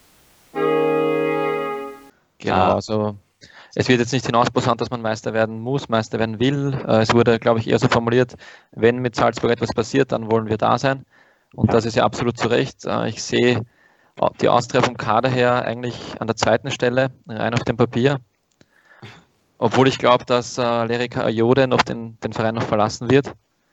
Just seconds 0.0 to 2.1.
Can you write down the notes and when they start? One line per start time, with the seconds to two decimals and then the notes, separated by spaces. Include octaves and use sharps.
0.55 D#3 A#3 C#4 G#4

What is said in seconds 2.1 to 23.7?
genau, also es wird jetzt nicht hinausposaunt, dass man Meister werden muss, Meister werden will. Äh, es wurde, glaube ich, eher so formuliert, wenn mit Salzburg etwas passiert, dann wollen wir da sein. Und das ist ja absolut zu Recht. Äh, ich sehe die Austria vom Kader her eigentlich an der zweiten Stelle, rein auf dem Papier. Obwohl ich glaube, dass äh, Lerika Ayode noch den, den Verein noch verlassen wird.